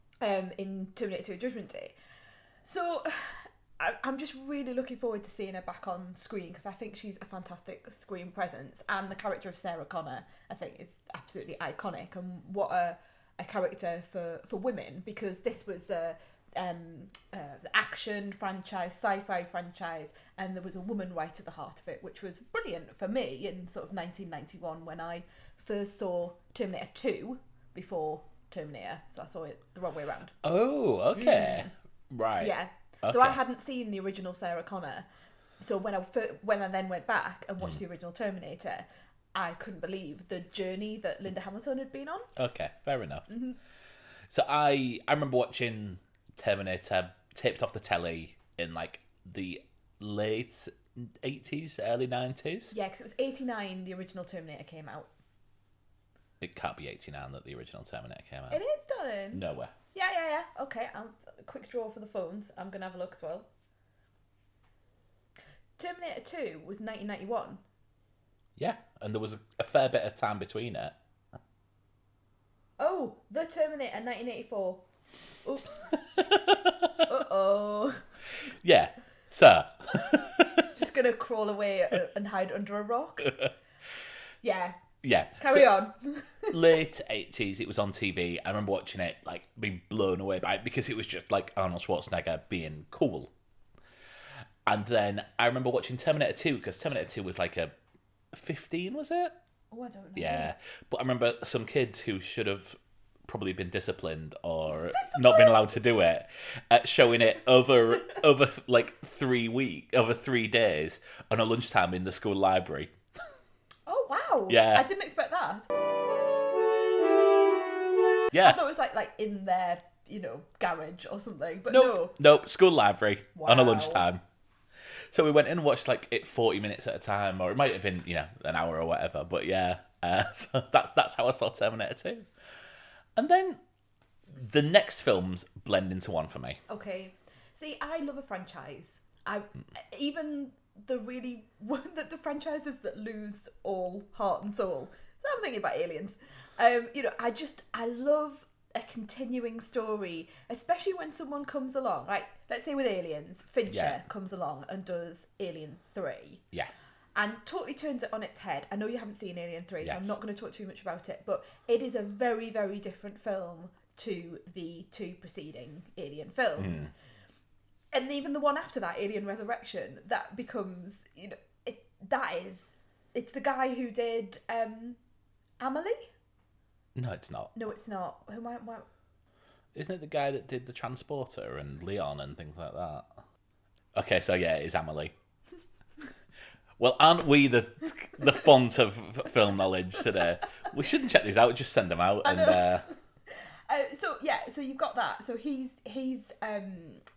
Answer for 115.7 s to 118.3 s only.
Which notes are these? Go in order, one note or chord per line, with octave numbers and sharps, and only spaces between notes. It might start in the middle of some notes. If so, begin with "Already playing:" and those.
Already playing: A2 E3 G3 D4 B4 D5
A4 C#5
F#4 A4
E4 G4
F#4
F#4 A4